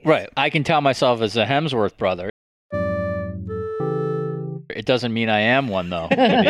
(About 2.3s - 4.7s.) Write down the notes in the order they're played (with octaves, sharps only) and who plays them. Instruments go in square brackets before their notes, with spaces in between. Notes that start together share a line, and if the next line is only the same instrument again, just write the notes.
[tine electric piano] F2 G#2 F#3 [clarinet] D5
[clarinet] A4
[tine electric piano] C#3 E3 G4